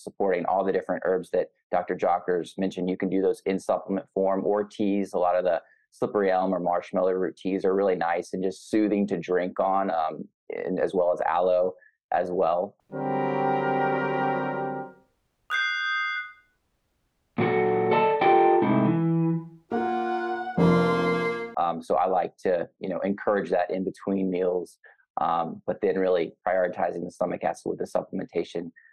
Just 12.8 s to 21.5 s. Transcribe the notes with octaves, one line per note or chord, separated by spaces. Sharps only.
D3 F#3 G3 C4 G4 A#4
D#6 F#6 G6 C7
A#2 F#3 F#4 A4
A4 D5 D#5 A5
F4 G4 A4 A#4 D#5 G5
G#2 C3 A3 D#4 E4
E3
A#3 F4 F#5
F1 F2 A#3 D4 F4 C6